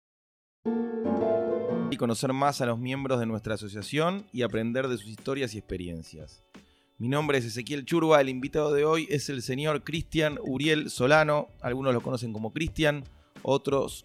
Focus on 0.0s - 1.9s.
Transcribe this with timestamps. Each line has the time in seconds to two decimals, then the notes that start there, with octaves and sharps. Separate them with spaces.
0.65 A#3 F#4 A4
1.04 F#2 G3 A3 C#4 F4 C5
1.20 F4 F#4 A4 A#4 E5 F5
1.48 B4 C5
1.68 F3 A#3 F#4 C5